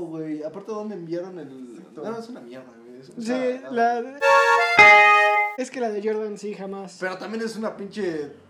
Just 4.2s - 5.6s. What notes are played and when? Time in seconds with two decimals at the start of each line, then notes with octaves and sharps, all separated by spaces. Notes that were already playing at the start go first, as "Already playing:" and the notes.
4.21 A#4 C#5 A5
4.58 F5
4.79 G#4 D#5